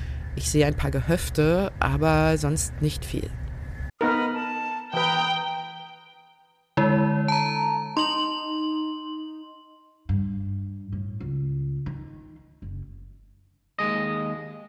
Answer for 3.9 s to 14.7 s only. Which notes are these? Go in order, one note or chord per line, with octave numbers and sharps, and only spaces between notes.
B3 D#4 A#4 B4 D#6 F6
A5
E3 B4 G5 A#5 D#6
D3 G#3 E4
A5 A#5
D#4 C6 F#7
G2
A2
C#2
D#3
F#1
D#2 C3 G#3 D#5